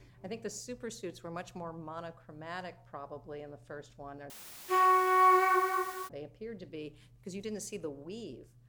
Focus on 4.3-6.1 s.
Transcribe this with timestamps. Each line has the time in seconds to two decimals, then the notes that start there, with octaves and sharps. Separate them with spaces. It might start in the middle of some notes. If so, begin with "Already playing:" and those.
4.69 F#4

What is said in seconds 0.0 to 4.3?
I think the super suits were much more monochromatic probably in the first one, or